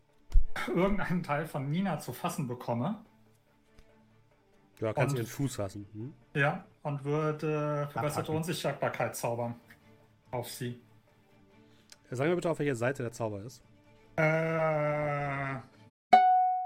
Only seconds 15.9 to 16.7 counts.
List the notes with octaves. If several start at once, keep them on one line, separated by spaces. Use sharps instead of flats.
F#5